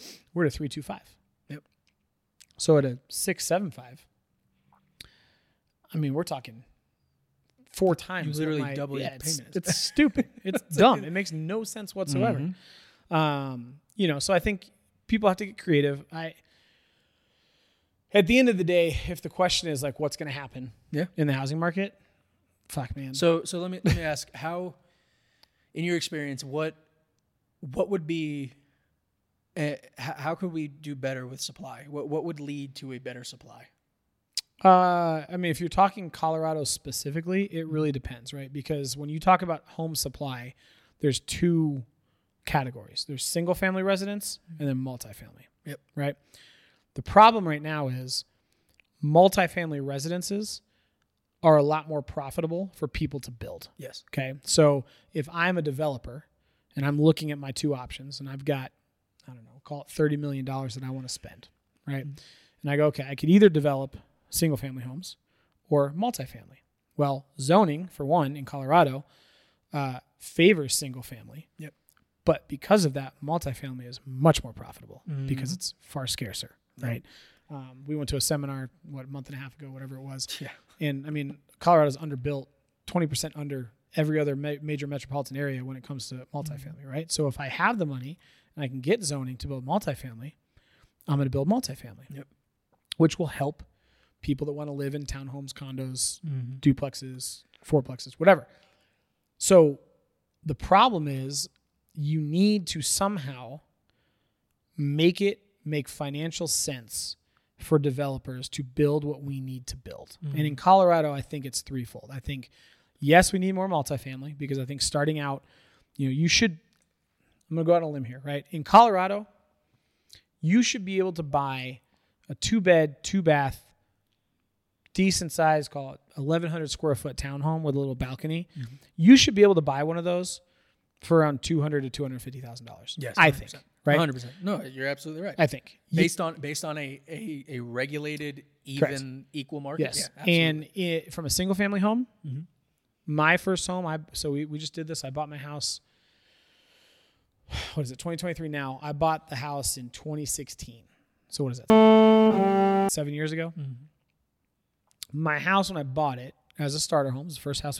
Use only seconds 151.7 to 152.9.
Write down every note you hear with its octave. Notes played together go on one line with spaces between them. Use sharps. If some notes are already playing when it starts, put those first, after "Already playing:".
Already playing: A3
G3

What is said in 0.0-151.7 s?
we're at a 325. Yep. So at a 675, I mean, we're talking four times. what literally my- double your it's, payment. It's stupid. It's dumb. It makes no sense whatsoever. Mm-hmm. Um, you know, so I think people have to get creative. I, at the end of the day, if the question is like, what's going to happen Yeah. in the housing market? Fuck, man. So so let me let me ask how, in your experience, what what would be, uh, how could we do better with supply? What what would lead to a better supply? Uh, I mean, if you're talking Colorado specifically, it really depends, right? Because when you talk about home supply, there's two categories. There's single family residence and then multifamily. Yep. Right. The problem right now is multifamily residences are a lot more profitable for people to build. Yes. Okay. So if I'm a developer and I'm looking at my two options and I've got, I don't know, call it $30 million that I want to spend, right? And I go, okay, I could either develop single family homes or multifamily. Well, zoning, for one, in Colorado, uh, favors single family. Yep. But because of that, multifamily is much more profitable Mm-hmm. because it's far scarcer, right? Um, we went to a seminar what a month and a half ago, whatever it was, Yeah. and I mean Colorado's underbuilt, twenty percent under every other ma- major metropolitan area when it comes to multifamily, right? So if I have the money and I can get zoning to build multifamily, I'm going to build multifamily, Yep. which will help people that want to live in townhomes, condos, Mm-hmm. duplexes, fourplexes, whatever. So the problem is you need to somehow make it make financial sense for developers to build what we need to build. And mm-hmm. in Colorado, I think it's threefold. I think yes, we need more multifamily because I think starting out, you know, you should I'm going to go out on a limb here, right? In Colorado, you should be able to buy a two bed, two bath, decent size, call it 1,100 square foot townhome with a little balcony. Mm-hmm. You should be able to buy one of those for around 200 to 250 thousand dollars. Yes, I 100%. think, right? 100%. No, you're absolutely right. I think You- based on based on a a, a regulated, Correct. even, equal market. Yes, Yeah, and it, from a single family home, mm-hmm. my first home, I so we, we just did this. I bought my house. What is it? 2023 now. I bought the house in 2016. So what is that?